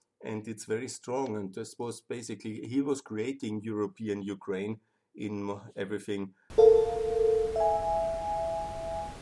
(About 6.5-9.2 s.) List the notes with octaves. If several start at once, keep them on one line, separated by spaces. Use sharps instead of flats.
A4 A#4 F5
E5 G#5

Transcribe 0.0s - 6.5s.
and it's very strong. And this was basically he was creating European Ukraine in everything